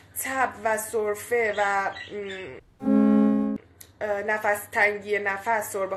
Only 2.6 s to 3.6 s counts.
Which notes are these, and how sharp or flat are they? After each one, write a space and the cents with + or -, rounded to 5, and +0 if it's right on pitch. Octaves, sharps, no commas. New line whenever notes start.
G#3 +30 C#4 -30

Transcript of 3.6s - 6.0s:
نفس تنگی نفس